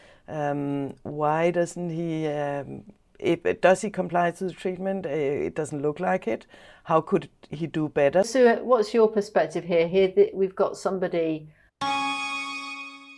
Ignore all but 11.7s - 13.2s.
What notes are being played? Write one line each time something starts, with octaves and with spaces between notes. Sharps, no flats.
C#4 C#6 D#6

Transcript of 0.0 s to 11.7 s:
Um, why doesn't he? Um, if, does he comply to the treatment? Uh, it doesn't look like it. How could he do better? So, what's your perspective here? Here, we've got somebody